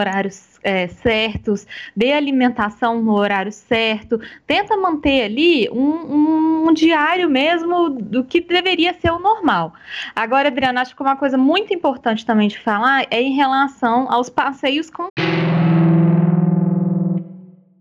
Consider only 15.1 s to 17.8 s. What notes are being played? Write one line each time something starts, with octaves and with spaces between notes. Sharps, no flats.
E3 F#3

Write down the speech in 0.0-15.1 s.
horários é, certos, dê alimentação no horário certo, tenta manter ali um, um, um, diário mesmo do que deveria ser o normal. Agora, Adriana, acho que uma coisa muito importante também de falar é em relação aos passeios com